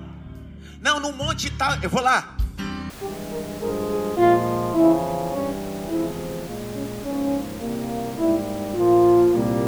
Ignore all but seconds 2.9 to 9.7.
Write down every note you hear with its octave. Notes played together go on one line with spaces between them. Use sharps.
G2 E3 G#3 G4
A#4
G2 F3 G#3 A#4
G#4
A#2 F3 G#3 F4
E2 C#3 F3 E4
G2 E3 G3 C#4
E2 C3 F3 G#3 E4
A#2 G#3 F4
C#4
G#2 F3 A#3 C#4
C2 A#2 G3 A#3
G#2 G3 A#3 E4
A#2 F3 A#3 F4
C2 A#2 G3 A#3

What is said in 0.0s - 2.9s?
Não, no monte tá. Eu vou lá.